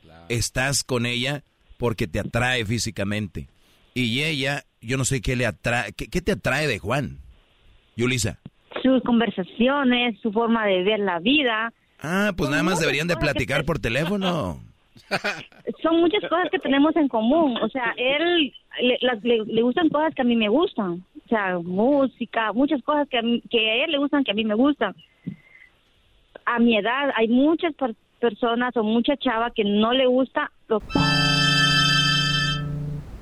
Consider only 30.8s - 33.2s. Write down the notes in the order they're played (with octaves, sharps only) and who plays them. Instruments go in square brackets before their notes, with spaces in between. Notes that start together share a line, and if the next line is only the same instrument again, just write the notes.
[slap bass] D3 F3 C#4 [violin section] E6 G6 A6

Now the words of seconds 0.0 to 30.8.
estás con ella porque te atrae físicamente. Y ella, yo no sé qué le atrae. ¿Qué, qué te atrae de Juan? Yulisa. Sus conversaciones, su forma de ver la vida. Ah, pues Son nada más deberían de que platicar por teléfono. Son muchas cosas que tenemos en común. O sea, él le, las- le, gustan cosas que a mí me gustan. O sea, música, muchas cosas que a, que a él le gustan que a mí me gustan. A mi edad hay muchas per- personas o mucha chava que no le gusta lo